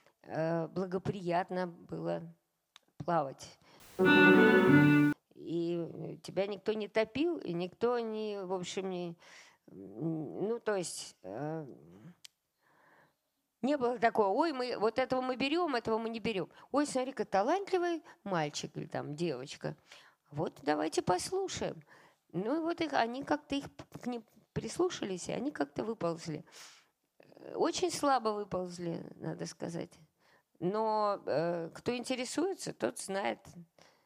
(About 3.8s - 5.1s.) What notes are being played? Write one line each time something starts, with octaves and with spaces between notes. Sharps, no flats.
F#3
E3 D4
F#3
F#3
A3 B3
F#3
D3 D4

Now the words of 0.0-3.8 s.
э, благоприятно было плавать.